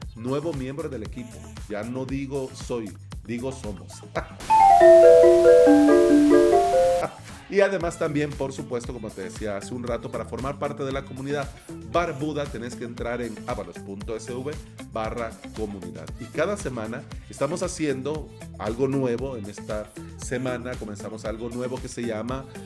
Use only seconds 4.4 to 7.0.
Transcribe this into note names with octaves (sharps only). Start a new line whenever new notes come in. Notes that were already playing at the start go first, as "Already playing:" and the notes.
A5
G5
F5
F4 E5
B4 D5
F4
B4 D5
D4
F4 A4 D5
D4
F4 A4 D5
G4 F5
C5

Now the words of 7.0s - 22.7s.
y además también, por supuesto, como te decía hace un rato, para formar parte de la comunidad, barbuda, tenés que entrar en avalos.sv barra comunidad. Y cada semana estamos haciendo algo nuevo. En esta semana comenzamos algo nuevo que se llama